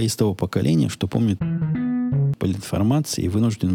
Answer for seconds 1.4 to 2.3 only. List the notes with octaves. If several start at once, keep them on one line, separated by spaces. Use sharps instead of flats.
E3
D#3
B3
C#3